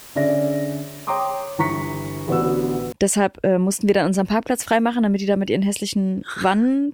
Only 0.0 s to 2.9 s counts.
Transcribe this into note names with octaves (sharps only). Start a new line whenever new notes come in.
D3 C#4 G#4 D5 E5 A#6
C#5 G5 A#5 C6 D6 D#6
G1 E3 A#5 C#6 B6 C#7
A1 D3 B3 F#4 E6